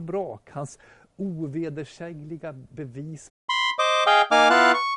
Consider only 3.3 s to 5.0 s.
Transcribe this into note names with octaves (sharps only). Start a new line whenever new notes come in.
B5 C6
C5 D#5 D6
G#4 D#5 F5 G5
A#3 D#4 G#5 D6 F6
B3 E4 F4 F5 A5 F#6
C#6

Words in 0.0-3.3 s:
brak, hans ovedersägliga bevis